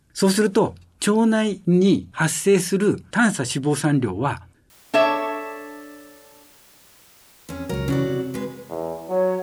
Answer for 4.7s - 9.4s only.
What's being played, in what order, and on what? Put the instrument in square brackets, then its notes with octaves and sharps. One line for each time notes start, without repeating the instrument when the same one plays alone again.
[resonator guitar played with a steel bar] D4 A4 C#5 E5
[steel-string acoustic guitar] F2 C#4
[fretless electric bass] C#2 F#3 [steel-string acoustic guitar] A#4 C#5
[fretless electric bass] C#3 E3 C#4 [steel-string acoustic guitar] F#3 F#4 D5
[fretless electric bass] C3
[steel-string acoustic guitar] G#3 B4
[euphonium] E2
[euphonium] F#3 [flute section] C#5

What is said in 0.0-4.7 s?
そうすると、腸内に発生する炭素脂肪酸量は